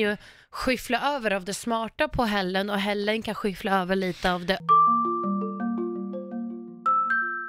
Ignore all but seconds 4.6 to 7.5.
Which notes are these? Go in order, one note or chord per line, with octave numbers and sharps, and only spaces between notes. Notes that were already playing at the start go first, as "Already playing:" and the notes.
Already playing: E3
A4 D6
A#3
F4
G3
A4
A#3
F4
G3
C5
A#3
F4
F3
C5 E6
A#3
G6
F4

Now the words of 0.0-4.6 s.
ju skyffla över av det smarta på Helen och Helen kan skyffla över lite av det